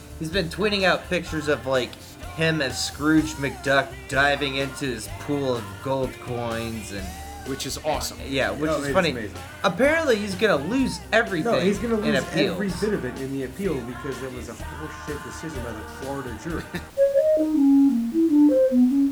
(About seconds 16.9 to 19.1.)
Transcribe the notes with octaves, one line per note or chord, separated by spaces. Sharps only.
C#5
D#5
D#4
C#4
A#3
E4
D4
C5
B3
C#4